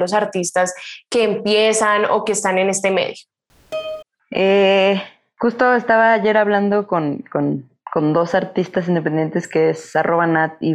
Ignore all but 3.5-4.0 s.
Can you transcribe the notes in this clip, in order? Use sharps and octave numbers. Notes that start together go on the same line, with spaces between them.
D#5